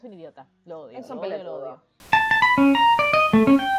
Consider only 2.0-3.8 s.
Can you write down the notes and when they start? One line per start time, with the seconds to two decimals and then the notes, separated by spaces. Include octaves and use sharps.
2.13 A5
2.31 A5
2.42 B5
2.58 C#4
2.75 A#5
2.99 D5
3.13 D#5
3.33 A3
3.47 C#4
3.59 G5